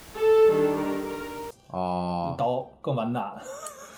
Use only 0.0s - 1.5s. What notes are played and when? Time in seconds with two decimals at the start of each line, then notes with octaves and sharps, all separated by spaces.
0.17 A4
0.46 D#3 G3 D4
0.76 A#4
1.05 A#4